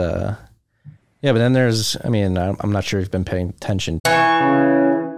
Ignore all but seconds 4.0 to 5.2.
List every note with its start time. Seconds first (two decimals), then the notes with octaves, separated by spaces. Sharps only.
4.05 E3 C#6
4.40 C#3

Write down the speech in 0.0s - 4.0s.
uh yeah, but then there's I mean, I'm I'm not sure if you've been paying attention